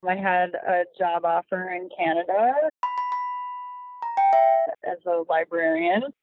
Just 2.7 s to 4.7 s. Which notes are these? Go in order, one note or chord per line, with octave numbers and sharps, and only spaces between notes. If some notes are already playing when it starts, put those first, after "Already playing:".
B5
B5
B5
A#5
G5
E5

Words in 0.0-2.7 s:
I had a job offer in Canada